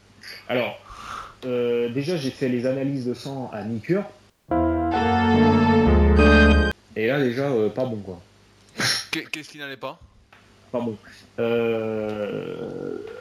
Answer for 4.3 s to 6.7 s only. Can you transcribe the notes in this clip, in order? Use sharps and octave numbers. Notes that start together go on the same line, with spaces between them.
E2 E4 C5 F5
F#2 A#3 A4 F#5
G1 D3 A3
D2 F3 G#3
A3 D4 D#6 G6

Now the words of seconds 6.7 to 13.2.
Et là, déjà, euh, pas bon, quoi. Qu'est-ce qui n'allait pas? Pas bon. Euh,